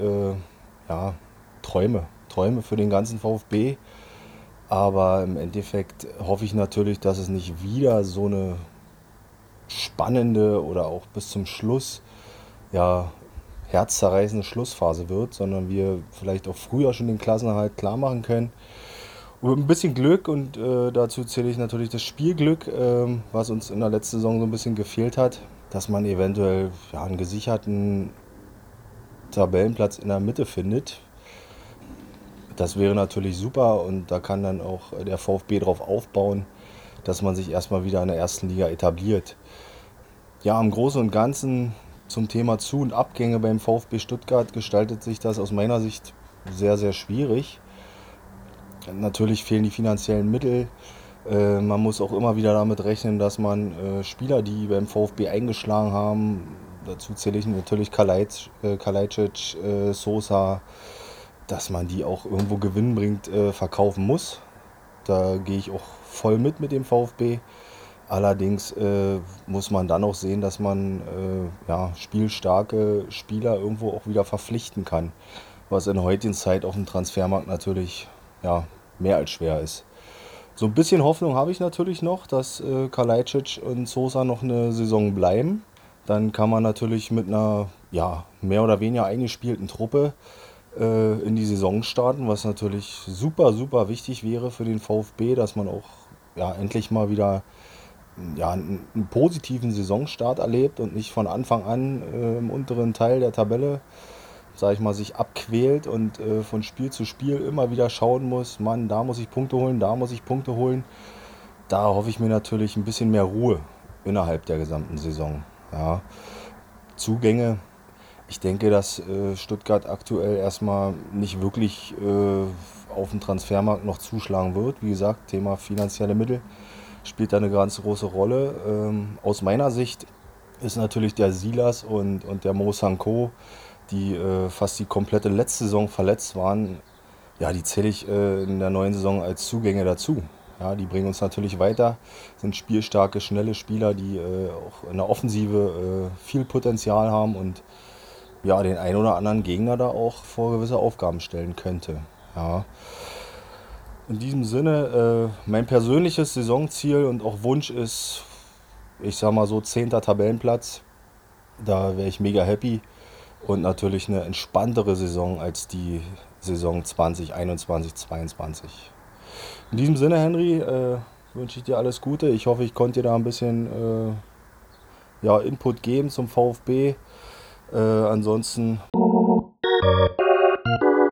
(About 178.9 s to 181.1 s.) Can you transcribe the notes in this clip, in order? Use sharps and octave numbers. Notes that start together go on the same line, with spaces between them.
F#3 A3 A#3
F#4 A#4 G#6 A#6
F#2 A#4 C#5 D5 D6 G#6
F#4 G4 C#5 D#5 F5
A#2 F5 F6
D4 F#4 G#4 B4